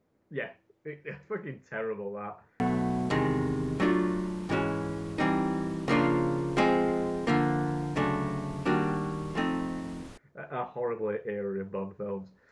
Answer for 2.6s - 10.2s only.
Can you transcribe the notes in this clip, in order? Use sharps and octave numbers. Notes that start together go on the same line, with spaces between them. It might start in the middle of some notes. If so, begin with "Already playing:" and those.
Already playing: B1 B2 F#3 A3
E2 C3 D#3 G#3
F#3 A3 D4 F4
G#2 E3 G#3 C#4 F#4
E3 G3 C4 D#4
C#3 F3 A#3 D4 F4
F3 G#3 C4
D3 F3 A#3
D2 C#3 F#3 A3 D4
D#3 G3 A#3 D4 F#4
F3 A3 C4 D#4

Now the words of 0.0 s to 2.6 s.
Yeah. It, it's fucking terrible that.